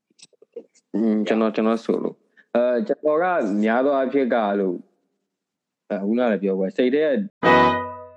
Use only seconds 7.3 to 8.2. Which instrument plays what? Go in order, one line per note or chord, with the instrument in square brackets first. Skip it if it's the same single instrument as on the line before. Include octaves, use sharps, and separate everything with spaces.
[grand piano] F#2 E3 B3 F#4 [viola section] B4 D#5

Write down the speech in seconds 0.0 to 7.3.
อืมကျွန်တော်ကျွန်တော်ဆိုလို့အဲကျွန်တော်ကများသောအားဖြင့်ကလို့ အဲခုနကလည်းပြော qua စိတ်ထဲ